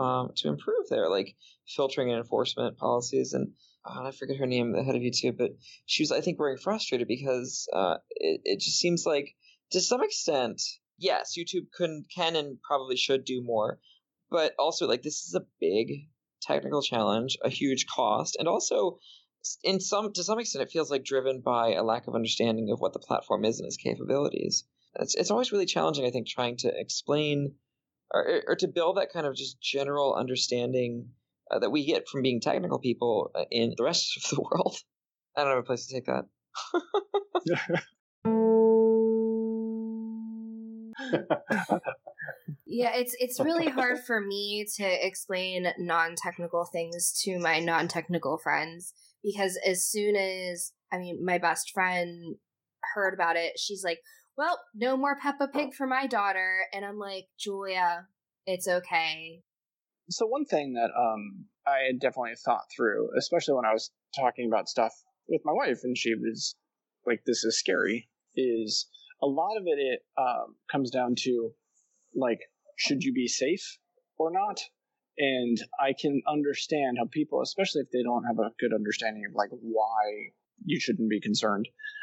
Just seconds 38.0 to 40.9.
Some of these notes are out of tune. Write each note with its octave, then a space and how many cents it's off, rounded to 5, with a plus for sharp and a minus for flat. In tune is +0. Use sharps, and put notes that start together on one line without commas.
A3 +25